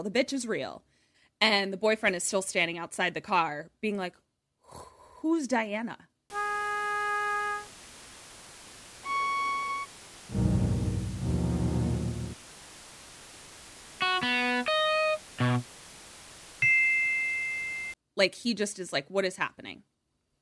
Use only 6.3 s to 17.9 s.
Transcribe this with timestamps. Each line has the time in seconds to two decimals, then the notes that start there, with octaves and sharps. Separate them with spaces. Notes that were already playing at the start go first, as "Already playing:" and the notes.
6.33 G#4
9.05 C#6
10.30 F#1 B1 E2 G#2 D#3 G3
11.18 A#1 D#2 B2 F3 F#3
14.02 F#4
14.23 B3
14.68 D#5
15.40 B2
16.62 C7 E7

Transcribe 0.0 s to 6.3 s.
The bitch is real. And the boyfriend is still standing outside the car, being like, Who's Diana?